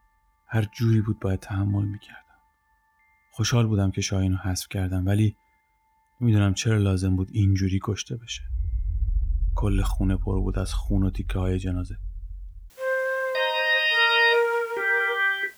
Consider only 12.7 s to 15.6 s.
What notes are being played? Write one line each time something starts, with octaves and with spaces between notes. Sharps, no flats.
C5
D#5 A#5
A#4
G4